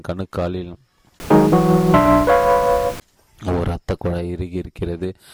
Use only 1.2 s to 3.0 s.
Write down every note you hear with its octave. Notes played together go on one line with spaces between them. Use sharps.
D#3 F#3 G#3 D#4 F#4 G#4
E3 F#3 F#4
B1 D4 E5 C6
B4 C#5 F5 B5